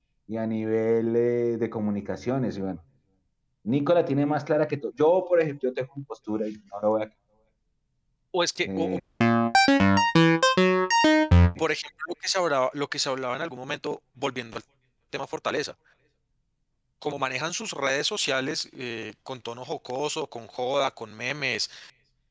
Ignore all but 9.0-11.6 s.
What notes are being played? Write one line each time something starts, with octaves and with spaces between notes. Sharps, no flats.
A#2
G5
C#4
G2
A#5
E3
C5
F#3
A#5
D#4
F2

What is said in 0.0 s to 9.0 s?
Y a nivel eh, de comunicaciones, Iván. Nicola tiene más clara que tú. Yo, por ejemplo, tengo una postura y no lo voy a... O es que, o, eh.